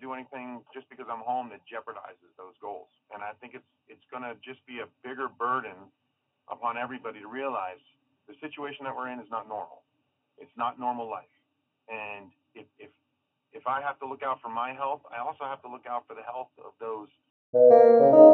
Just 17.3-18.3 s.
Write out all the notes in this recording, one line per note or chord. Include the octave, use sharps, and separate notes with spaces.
B2
A#3
C#3
D#4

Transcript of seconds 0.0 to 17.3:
do anything just because I'm home that jeopardizes those goals. And I think it's it's going to just be a bigger burden upon everybody to realize the situation that we're in is not normal. It's not normal life. And if if if I have to look out for my health, I also have to look out for the health of those